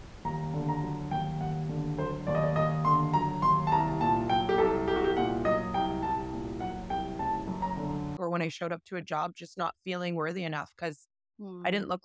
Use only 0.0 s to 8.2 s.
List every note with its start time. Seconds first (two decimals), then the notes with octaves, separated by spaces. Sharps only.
0.25 D#2 A#5
0.53 D3
0.69 A#5
0.82 F#3
1.11 D#2 G5
1.41 D#2 F#5
1.69 D3
1.98 F#3 C5
2.27 D#2 D5
2.35 D#5
2.43 D5
2.56 D#2 D#5
2.85 D3 C6
3.13 F#3 A#5
3.42 D#2 C6
3.67 A5
3.72 C2 A#5
4.01 A#2 A5
4.29 F#3 G5
4.49 G4
4.58 C2 A4
4.88 C2 G4
4.96 F#4
5.04 G4
5.17 A#2 F#5
5.45 F#3 D#5
5.74 C2 G5
6.03 C2 A5
6.32 A#2
6.60 F#3 F#5
6.90 C2 G5
7.19 F#1 A5
7.47 F#2
7.62 A#5
7.77 D3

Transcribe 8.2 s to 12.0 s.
Or when I showed up to a job, just not feeling worthy enough because I didn't look